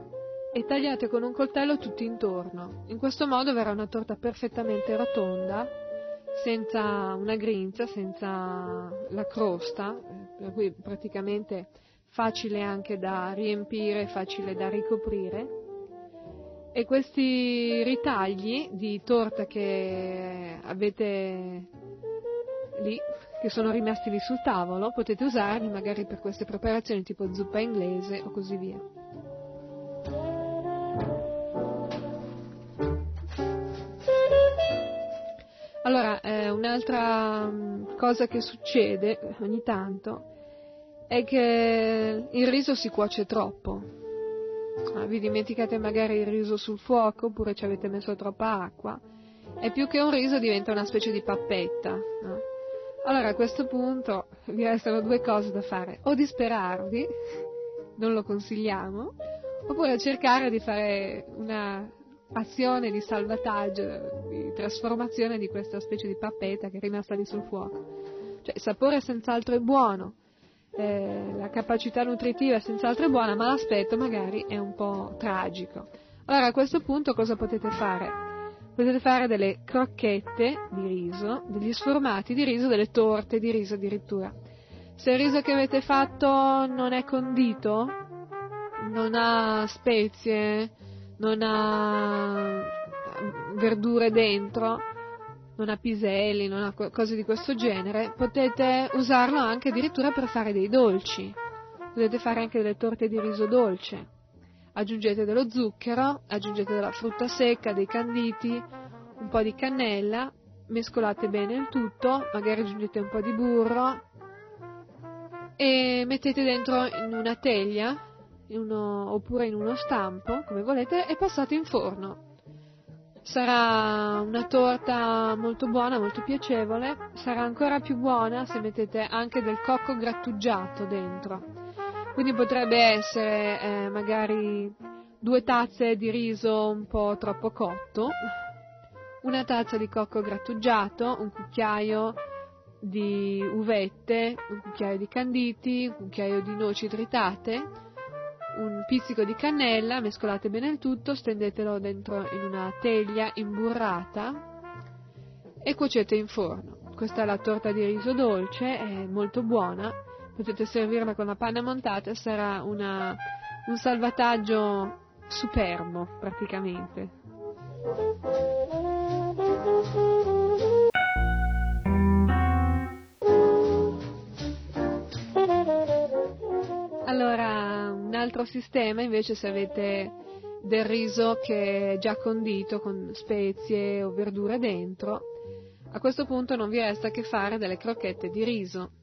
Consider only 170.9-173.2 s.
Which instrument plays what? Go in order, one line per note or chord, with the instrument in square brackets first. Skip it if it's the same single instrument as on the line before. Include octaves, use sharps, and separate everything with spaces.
[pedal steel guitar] F#5
[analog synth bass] A#1
[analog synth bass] E2 [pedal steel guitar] G3
[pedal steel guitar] C4 F#4